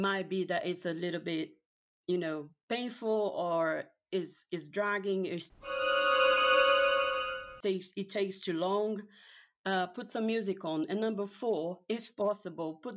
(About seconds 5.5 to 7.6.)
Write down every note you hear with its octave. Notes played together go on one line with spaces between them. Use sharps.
C5 C#5 D#6 F6 F#6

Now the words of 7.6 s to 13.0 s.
takes it takes too long. Uh, put some music on. And number four, if possible, put